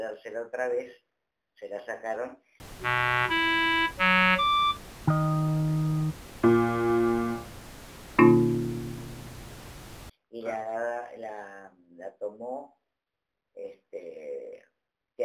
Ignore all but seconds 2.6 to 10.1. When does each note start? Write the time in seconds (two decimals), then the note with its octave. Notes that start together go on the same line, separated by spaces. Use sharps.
2.82 B2
3.29 E4
3.99 F#3
4.38 D6
5.07 D#3 D#5
6.43 A#2
8.19 B2 D#3 A#3 C#4 D#4 F4